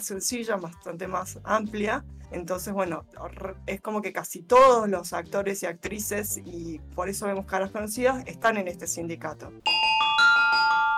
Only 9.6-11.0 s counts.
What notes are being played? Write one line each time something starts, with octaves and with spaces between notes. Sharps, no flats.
A5 F7
A5
D6
F6
A5
A5
D6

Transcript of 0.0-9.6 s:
sencilla, bastante más amplia. Entonces, bueno, es como que casi todos los actores y actrices, y por eso vemos caras conocidas, están en este sindicato.